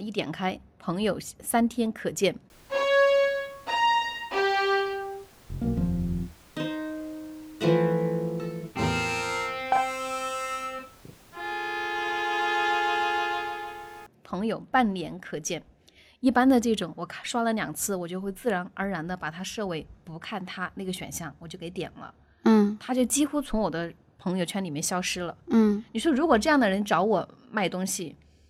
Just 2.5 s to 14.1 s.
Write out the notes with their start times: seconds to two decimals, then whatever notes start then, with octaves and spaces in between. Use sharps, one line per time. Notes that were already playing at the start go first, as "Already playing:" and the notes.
2.74 C#5
3.68 A#5
4.33 G4
5.50 F1
5.61 B1 A#3
5.76 D#1 F2 F3 C4
6.57 D#4 C5
7.61 E3 F3 A3 F#5
8.40 A4
8.77 E2 A2 F3 C4 G4 A#4
9.72 C5 G5 E6
11.35 F4 G#4 A4